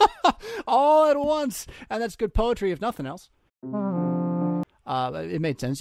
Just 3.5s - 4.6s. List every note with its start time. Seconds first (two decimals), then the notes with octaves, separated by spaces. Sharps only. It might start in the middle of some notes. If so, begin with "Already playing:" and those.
3.63 C3
3.73 G#3
3.81 G3
3.92 D3 F3
4.02 C3
4.41 D3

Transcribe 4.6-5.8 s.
Uh, it made sense.